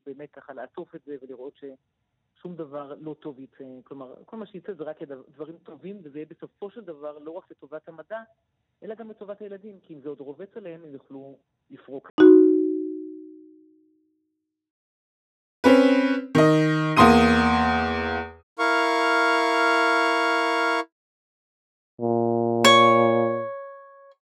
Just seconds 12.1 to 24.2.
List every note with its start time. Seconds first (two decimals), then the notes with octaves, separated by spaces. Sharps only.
12.18 D#4 F#4
15.64 C4 C#4 B4
16.35 D#3 D#5
16.96 E2 A#3 C6 D#6 D#7
18.59 E4 A#4 F5 C#6
22.02 A#2
22.64 C#5